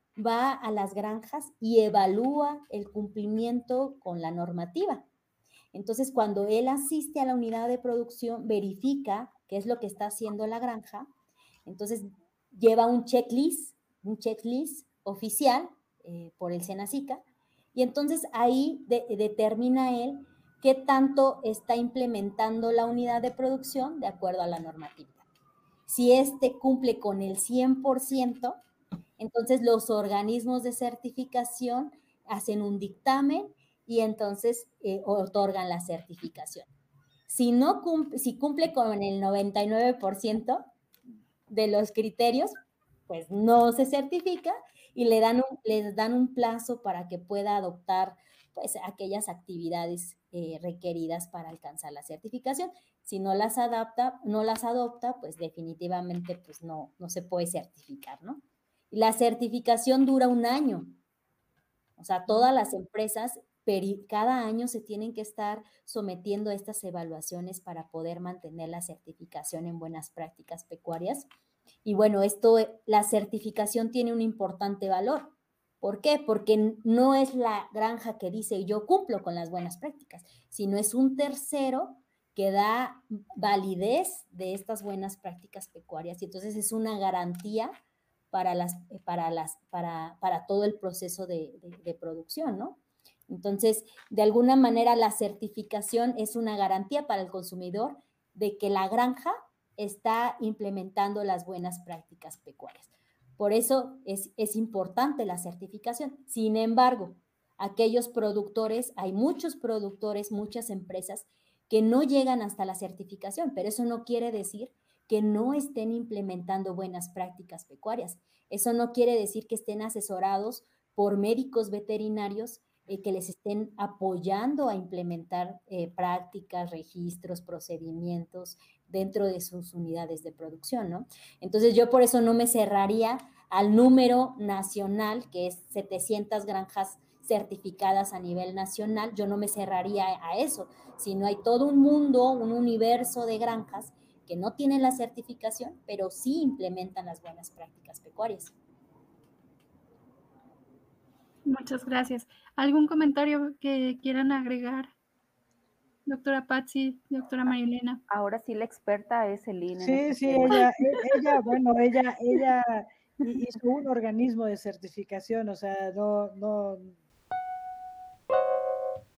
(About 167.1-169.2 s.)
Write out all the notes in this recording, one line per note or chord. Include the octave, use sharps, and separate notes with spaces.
F#5
C5 C#5 D#5 F#5